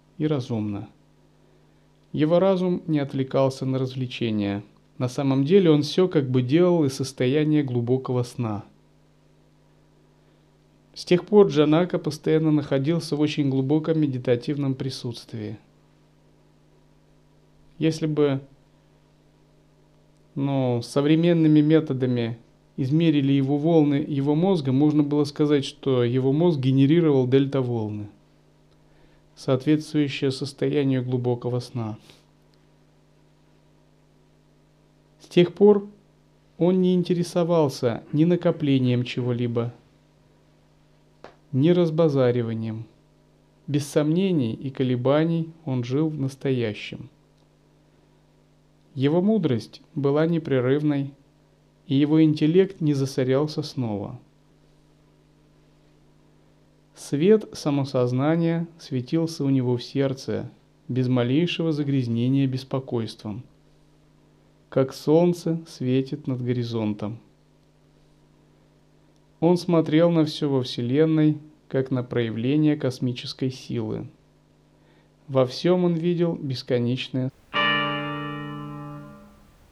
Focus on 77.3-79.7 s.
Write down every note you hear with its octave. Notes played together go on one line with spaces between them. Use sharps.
D3 G#3 A#4 D5